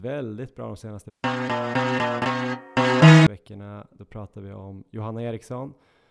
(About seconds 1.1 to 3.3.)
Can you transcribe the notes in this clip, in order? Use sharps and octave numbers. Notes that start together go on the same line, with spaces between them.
B2
A#2
B2
A#2
A#2
B2
B2
D#3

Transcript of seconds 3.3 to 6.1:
veckorna. Då pratar vi om Johanna Eriksson.